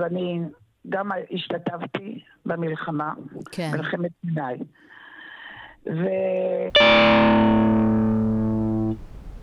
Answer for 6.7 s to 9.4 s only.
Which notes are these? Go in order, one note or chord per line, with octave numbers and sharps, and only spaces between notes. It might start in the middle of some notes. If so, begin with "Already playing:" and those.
A2 D5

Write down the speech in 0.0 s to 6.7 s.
אני גם השתתפתי במלחמה, כן. מלחמת סיני. ו...